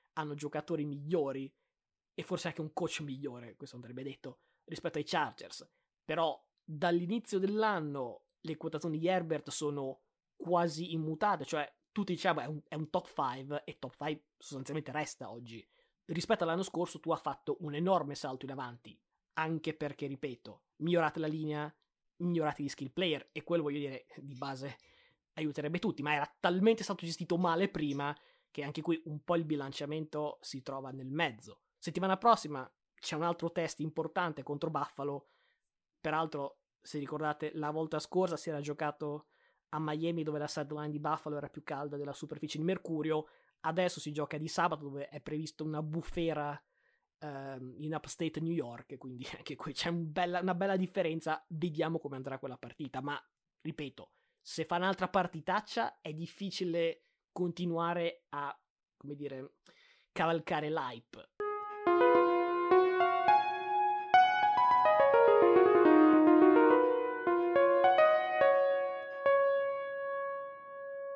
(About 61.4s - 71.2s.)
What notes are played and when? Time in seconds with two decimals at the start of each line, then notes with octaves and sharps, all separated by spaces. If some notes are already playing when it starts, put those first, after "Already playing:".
Already playing: G#4
61.87 F4
62.01 B4
62.15 F4
62.71 F#4
63.00 F5
63.28 G#5
64.14 F#5
64.43 G#5
64.57 B5
64.71 B5
64.85 D#5
65.00 C#5
65.14 A#4
65.28 G#4
65.42 F4
65.56 F#4
65.66 G#4
65.75 F4
65.85 D#4
66.13 D#4
66.27 F4
66.42 F#4
66.56 A#4
66.70 B4
67.27 F4
67.56 C#5
67.84 F#5
67.98 D#5
68.41 C#5
69.26 C#5